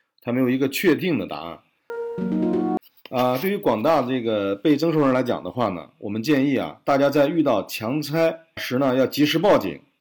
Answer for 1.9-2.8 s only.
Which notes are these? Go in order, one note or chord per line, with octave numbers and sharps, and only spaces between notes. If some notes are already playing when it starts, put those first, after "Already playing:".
Already playing: A#4
F#3 A#3
D#4
F4
F#4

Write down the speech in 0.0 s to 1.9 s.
它没有一个确定的答案。